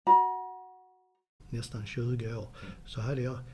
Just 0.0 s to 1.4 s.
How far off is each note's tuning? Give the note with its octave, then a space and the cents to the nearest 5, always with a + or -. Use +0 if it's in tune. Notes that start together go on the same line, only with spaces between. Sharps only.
F#4 +0 A#5 +45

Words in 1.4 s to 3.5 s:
nästan 20 år, så hade jag